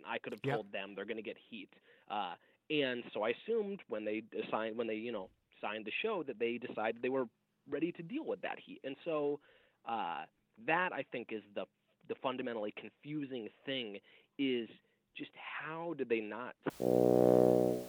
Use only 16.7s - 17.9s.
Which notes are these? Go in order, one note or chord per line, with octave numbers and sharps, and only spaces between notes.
B1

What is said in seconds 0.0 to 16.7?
I could have Yep. told them they're going to get heat. Uh, and so i assumed when they signed when they you know signed the show that they decided they were ready to deal with that heat. And so uh, that i think is the the fundamentally confusing thing is just how did they not